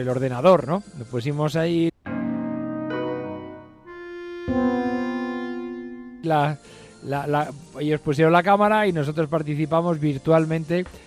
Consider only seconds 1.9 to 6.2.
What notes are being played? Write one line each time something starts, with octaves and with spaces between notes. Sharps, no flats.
G2 C3 F3 A#3 C#4 D#4
F#4 B4
F4
B3 C4